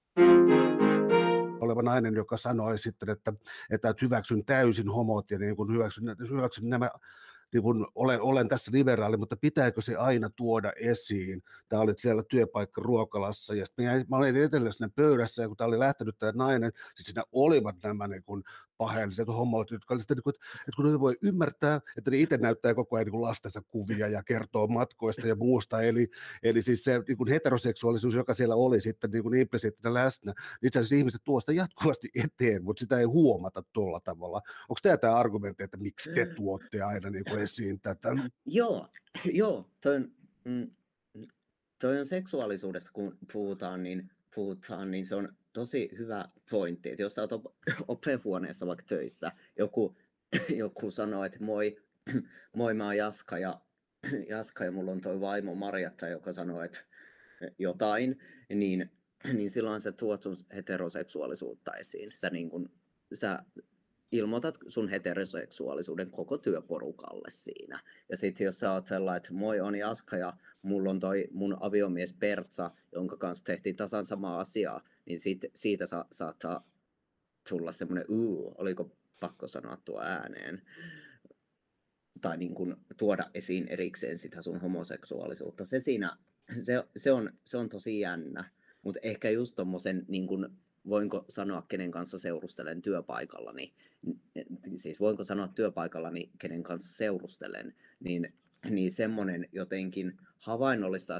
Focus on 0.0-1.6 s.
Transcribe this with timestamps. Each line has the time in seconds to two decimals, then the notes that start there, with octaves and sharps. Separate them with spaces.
0.18 F3 G#3 C4 F4
0.48 D#3 C4 G#4
0.79 D#3 G#3 C4
1.10 F3 A#3 A#4